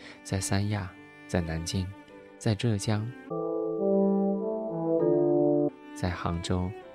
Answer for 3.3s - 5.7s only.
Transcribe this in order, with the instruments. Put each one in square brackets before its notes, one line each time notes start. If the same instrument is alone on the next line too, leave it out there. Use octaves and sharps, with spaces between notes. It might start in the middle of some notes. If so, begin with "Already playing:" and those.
Already playing: [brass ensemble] E3 [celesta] E4 A4 C5 G5 D6
[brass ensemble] G3
A3
E3
[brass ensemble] D3 [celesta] F4 A4 D5